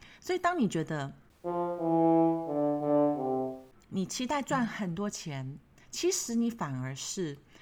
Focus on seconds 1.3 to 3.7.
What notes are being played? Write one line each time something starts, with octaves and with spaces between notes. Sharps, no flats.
F3
E3
D3
D3
C3